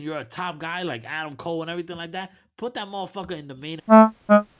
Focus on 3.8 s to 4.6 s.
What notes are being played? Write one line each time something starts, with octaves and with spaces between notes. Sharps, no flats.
A3
G#3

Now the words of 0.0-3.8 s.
you're a top guy like Adam Cole and everything like that. Put that motherfucker in the main